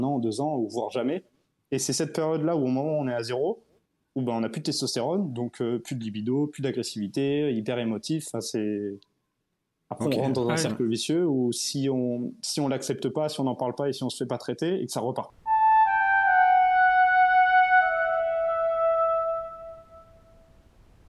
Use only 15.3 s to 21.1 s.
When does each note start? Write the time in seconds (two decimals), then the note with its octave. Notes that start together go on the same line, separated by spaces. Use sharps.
15.46 A5
15.86 G5
16.25 F#5
17.82 E5